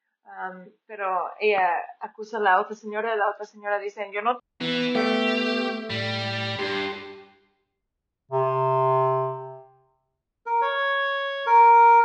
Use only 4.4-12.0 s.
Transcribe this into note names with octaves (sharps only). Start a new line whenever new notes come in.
E3 B3
A3 G4
A2 G3
G2 G4 C6
C3
A#4
C#5
A#4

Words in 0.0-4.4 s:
Um, pero ella acusa a la otra señora y la otra señora dice, yo no